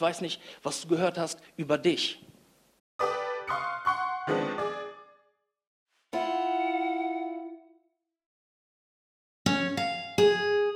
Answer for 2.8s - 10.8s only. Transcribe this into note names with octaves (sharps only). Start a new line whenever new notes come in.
G4 A4 B4 D5 D#6
F5 C6 C#6 D#6 F#6 C#7
F#5 C6 C#6 F#6
D#3 F3 G#3 B3 C4 D4
G#4 D5
E4 F4 F#5
C#4
F5
G#4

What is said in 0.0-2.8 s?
weiß nicht, was du gehört hast über dich.